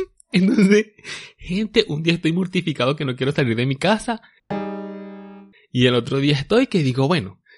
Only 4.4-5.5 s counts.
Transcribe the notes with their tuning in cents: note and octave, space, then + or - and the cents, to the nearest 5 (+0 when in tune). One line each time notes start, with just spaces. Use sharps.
G3 +0 D#4 +0 G#4 -25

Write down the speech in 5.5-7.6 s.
y el otro día estoy que digo, bueno,